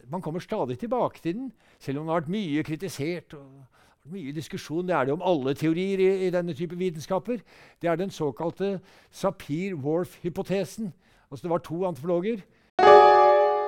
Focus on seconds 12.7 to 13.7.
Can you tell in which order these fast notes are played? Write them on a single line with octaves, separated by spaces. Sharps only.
F#4 G#4 D5